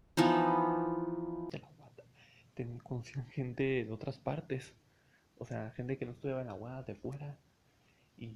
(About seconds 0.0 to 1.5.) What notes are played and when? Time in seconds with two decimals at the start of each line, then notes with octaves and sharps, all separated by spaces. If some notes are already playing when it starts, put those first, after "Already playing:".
0.17 E3 F3 B3 D#4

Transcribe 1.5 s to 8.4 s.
de la UAP conocían gente de otras partes. O sea, gente que no estudiaba en la UAP, de fuera. Y